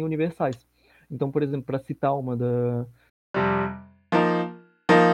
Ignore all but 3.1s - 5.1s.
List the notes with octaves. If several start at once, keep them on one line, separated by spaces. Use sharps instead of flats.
F2 C3 G3
F3 A#3 D#4 A#4
F3 A#3 D#4 A#4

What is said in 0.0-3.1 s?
universais. Então, por exemplo, para citar uma da,